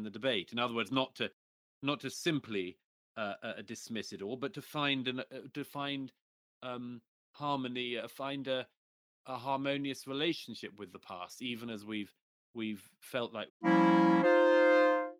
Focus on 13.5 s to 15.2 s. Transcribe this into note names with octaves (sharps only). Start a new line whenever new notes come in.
F3 G3 A#3 C#4 E4
D#4 F4 C5